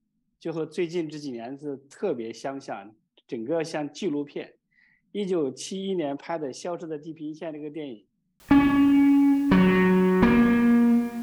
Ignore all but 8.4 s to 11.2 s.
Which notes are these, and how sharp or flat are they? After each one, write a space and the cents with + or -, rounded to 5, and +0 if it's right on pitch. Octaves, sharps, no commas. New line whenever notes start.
C#4 +20
F#3 +0
A#3 +25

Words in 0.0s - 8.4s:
就和最近这几年是特别相像，整个像纪录片。一九七一年拍的《消失的地平线》这个电影，